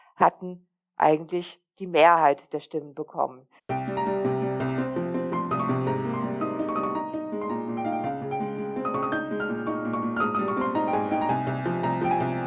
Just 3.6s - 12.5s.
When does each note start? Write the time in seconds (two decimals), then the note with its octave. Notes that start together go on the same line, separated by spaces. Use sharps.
3.69 C2 G5
3.88 G3
3.97 A#5
4.07 G3
4.25 C3
4.42 G3
4.60 C2
4.78 C4
4.96 F3
5.14 C4
5.32 F3 C6
5.51 C2 D#6
5.60 C#6
5.69 C3
5.86 G#2 A#5
6.05 A#3
6.14 C6
6.24 G3
6.41 D#4 D#6
6.59 D#4
6.69 C#6
6.76 G3 D#6
6.83 C#6
6.95 D#4 A#5
7.13 D#4
7.32 G#3
7.41 C6
7.50 A#2 A#5
7.68 A#2
7.77 G5
7.85 D#4 F5
7.92 G5
8.04 C#2 F5
8.22 C#3
8.31 G5
8.40 G#3
8.58 G#3
8.76 C4
8.85 D#6
8.94 C#2 C#6
9.03 D#6
9.12 D#4 G6
9.31 G#3
9.40 F6
9.48 A#2
9.67 D#4 C#6
9.85 A#2
9.93 C#6
10.03 A#2
10.16 F6
10.20 G#2 D#6
10.35 D#6
10.39 G3
10.48 C#6
10.57 C4 C6
10.75 D#4 A#5
10.87 G5
10.93 G#2 G#5
11.11 D#4 G5
11.21 A#5
11.29 C2 G#5
11.47 C2
11.66 F3
11.83 C2 A#5
12.01 F3 G5
12.11 G#5
12.20 C2